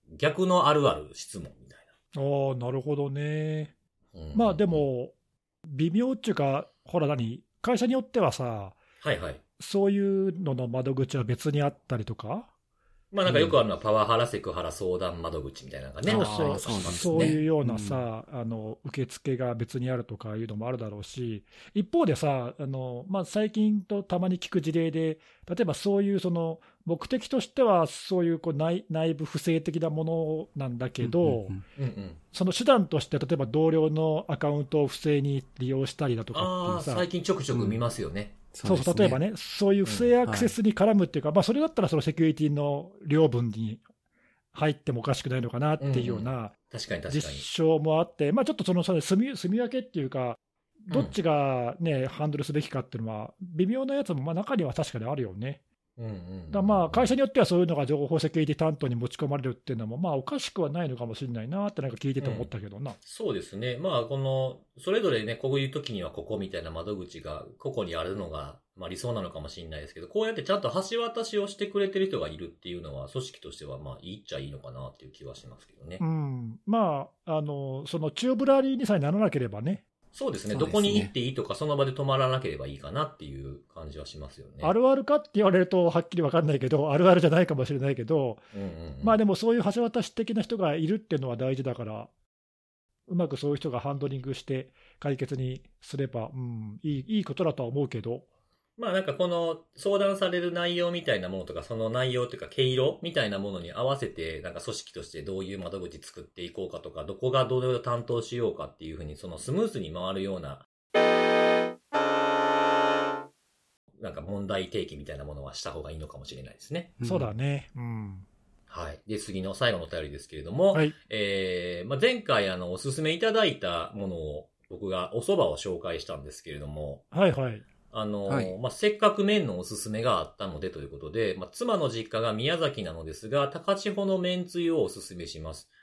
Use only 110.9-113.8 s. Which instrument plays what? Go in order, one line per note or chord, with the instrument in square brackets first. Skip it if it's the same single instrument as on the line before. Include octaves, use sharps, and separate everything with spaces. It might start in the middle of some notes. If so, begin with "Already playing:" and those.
[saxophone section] F3 B3 D#4 G4 A4 D#5
C#3 D4 F4 A4 C5 D#5